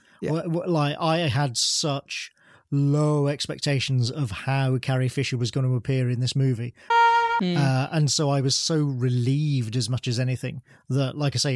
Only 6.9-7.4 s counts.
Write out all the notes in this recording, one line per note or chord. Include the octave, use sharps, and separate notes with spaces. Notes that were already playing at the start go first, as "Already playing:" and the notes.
Already playing: A#4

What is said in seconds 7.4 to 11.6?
Uh, and so I was so relieved as much as anything that, like I say,